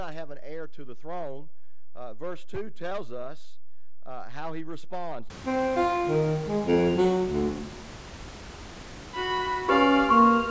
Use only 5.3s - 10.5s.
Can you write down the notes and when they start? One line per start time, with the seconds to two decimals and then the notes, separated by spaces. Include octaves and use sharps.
5.46 C4
5.76 F4
6.08 D#3
6.47 G#3
6.66 F2
6.97 F#3
7.30 D2
9.14 F#4 B5
9.69 C#4 G4 B4 D5 F5
10.09 A#3 C6 C#6 F6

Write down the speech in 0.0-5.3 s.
not have an heir to the throne. Uh, verse 2 tells us uh, how he responds.